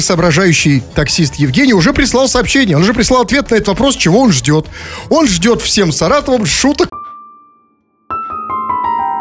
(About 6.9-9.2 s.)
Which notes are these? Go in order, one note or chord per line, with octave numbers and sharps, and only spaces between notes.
D6
E6
D#6
C6
B5
A#5
G5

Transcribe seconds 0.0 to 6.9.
соображающий таксист Евгений уже прислал сообщение. Он уже прислал ответ на этот вопрос, чего он ждет. Он ждет всем Саратовым шуток